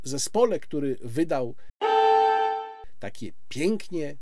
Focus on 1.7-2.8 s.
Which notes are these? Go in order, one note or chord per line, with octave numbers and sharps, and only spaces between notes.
A4 G5